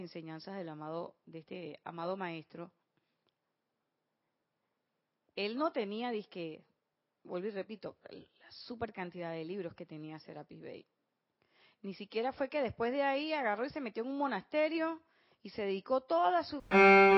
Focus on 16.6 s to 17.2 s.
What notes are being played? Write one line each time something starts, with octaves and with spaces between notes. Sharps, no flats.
G3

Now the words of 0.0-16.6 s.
enseñanzas del amado, de este amado maestro. Él no tenía, disque, vuelvo y repito, la super cantidad de libros que tenía Serapis Bey. Ni siquiera fue que después de ahí agarró y se metió en un monasterio y se dedicó toda su